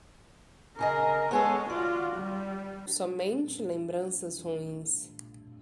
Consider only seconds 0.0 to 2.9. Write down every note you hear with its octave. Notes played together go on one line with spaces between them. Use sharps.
C#3 G#4 A#4 D#5
G#3 B3 G#4 A4 C#5
F4 F#4 D5
G3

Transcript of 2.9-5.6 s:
somente lembranças ruins,